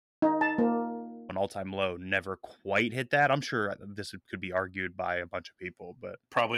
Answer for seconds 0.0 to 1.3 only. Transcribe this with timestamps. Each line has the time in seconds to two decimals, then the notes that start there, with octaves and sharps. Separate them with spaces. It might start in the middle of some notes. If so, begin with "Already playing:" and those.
0.22 D#4
0.41 A5
0.58 A#3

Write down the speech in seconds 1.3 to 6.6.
and All Time Low never quite hit that. I'm sure uh, this could be argued by a bunch of people, but Probably